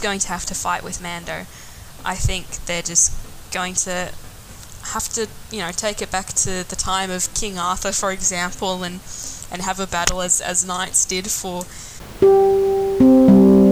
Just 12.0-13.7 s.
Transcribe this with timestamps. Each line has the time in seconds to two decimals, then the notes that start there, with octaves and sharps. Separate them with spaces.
12.22 G4
13.00 C4
13.28 G3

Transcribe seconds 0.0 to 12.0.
going to have to fight with Mando. I think they're just going to have to, you know, take it back to the time of King Arthur, for example, and and have a battle as as knights did for